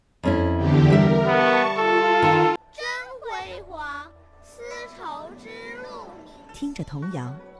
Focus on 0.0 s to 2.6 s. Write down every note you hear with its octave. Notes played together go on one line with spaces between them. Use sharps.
F2 C#4 E4
E2 D3 G4
G3 A#4 E5
B3 A5 C#6
F4 A4
D#3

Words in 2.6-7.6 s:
真辉煌，丝绸之路。听着童谣，